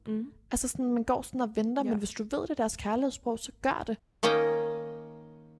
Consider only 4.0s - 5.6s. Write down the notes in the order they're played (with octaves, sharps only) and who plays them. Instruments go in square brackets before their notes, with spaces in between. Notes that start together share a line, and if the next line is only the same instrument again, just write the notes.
[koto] D#3 A#3 C#4 D#5 G5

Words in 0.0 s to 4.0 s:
Mm. Altså sådan, man går sådan og venter, Ja. men hvis du ved, det er deres kærlighedssprog, så gør det.